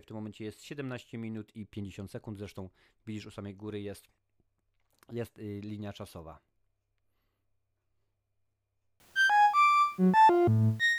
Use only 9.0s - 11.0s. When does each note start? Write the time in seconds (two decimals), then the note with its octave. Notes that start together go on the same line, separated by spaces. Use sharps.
9.15 G6
9.30 G#5
9.53 D6
9.98 F#3
10.14 A5
10.29 F4
10.47 A2
10.80 A#6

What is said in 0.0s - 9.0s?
W tym momencie jest 17 minut i 50 sekund, zresztą widzisz u samej góry jest, jest yy, linia czasowa.